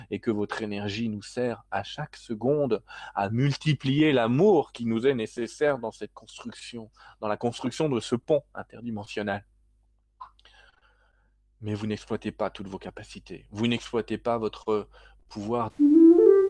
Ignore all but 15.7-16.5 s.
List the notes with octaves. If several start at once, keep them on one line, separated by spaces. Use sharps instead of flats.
D4
D4
E4
F4
A4
G4